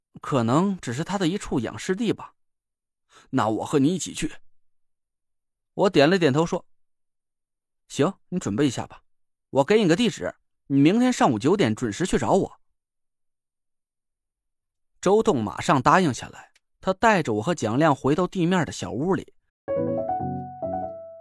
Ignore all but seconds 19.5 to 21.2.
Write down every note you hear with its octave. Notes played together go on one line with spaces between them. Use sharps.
C#5
A1 A2 E3 B3 B4
C#5
E5
F#5
F#2 C#3 F#3 B3 F#5
F#2 F#3 C#4 E5
F#5
E5